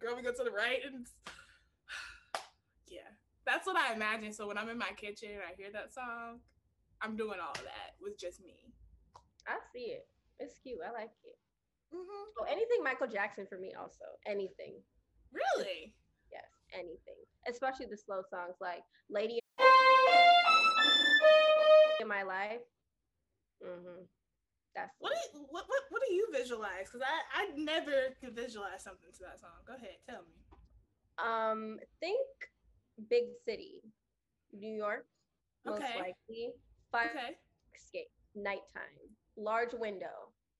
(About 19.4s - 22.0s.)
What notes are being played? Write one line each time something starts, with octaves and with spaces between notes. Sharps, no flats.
C5
F5
E6
A6
D#5
D#5